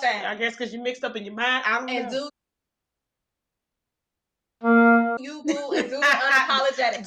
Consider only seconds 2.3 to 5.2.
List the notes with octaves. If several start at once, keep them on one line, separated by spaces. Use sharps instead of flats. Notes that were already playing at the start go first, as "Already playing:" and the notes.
A#3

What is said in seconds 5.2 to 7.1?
do you boo and do it unapologetically.